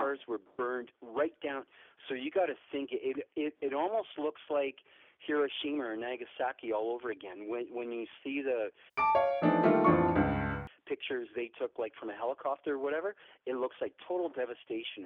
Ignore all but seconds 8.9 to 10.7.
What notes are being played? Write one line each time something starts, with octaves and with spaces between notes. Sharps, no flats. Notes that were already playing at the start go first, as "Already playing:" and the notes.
A5 D6 D7
C#5 F5
E3 F3 A3 B3 D4 D#4
D#3 G3 A3 A#3 F4
A1 F2 F3 D4 F4 C#6
C#2 G2